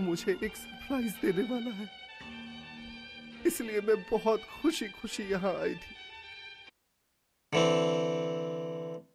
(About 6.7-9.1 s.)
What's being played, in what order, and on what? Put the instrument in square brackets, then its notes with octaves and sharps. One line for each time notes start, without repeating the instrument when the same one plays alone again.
[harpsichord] D3 E3 C4